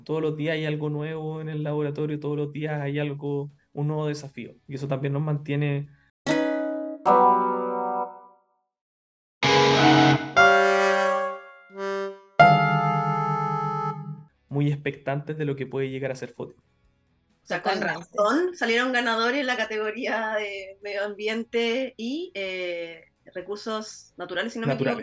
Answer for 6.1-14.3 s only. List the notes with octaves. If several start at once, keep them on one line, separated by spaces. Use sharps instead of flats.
C#4 D#4 B4
F#3 G3 B3
C#3 A#3 G#4 B4
D#4 E5 F#5
G3 G4 C#5 F5
G3
D3 D#3 G3 G#4 A4 F5